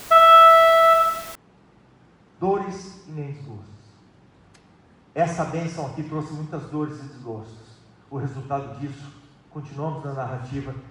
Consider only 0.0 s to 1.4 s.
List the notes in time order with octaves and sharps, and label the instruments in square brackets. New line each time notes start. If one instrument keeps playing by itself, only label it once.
[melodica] E5